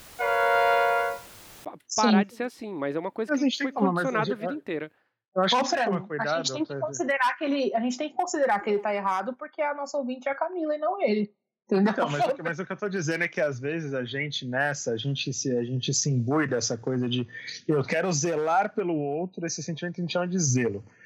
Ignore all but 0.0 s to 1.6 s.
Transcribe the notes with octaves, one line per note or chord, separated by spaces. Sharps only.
A#4 B4 C#5 F5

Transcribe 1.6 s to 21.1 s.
parar Sim. de ser assim. Mas é uma coisa que foi condicionada a vida inteira. Eu acho que cuidado, a gente tem que considerar que ele, a gente tem que considerar que ele tá errado porque a nossa ouvinte é a Camila e não ele. Entendeu? Então, mas, mas, o que eu tô dizendo é que às vezes a gente nessa, a gente se, a gente se imbui dessa coisa de eu quero zelar pelo outro, esse sentimento que a gente chama de zelo.